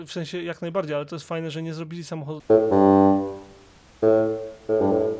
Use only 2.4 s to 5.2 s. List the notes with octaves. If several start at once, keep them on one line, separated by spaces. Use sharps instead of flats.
A2
G2
A2
A2
G2
A2